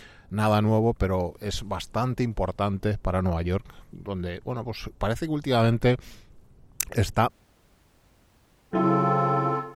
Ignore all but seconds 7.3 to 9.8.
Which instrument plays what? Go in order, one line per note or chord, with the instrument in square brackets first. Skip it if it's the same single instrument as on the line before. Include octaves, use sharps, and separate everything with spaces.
[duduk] C#3 [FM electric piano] F#3 E4 [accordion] C4 F4 A4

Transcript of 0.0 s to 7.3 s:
nada nuevo, pero es bastante importante para Nueva York, donde, bueno, pues parece que últimamente está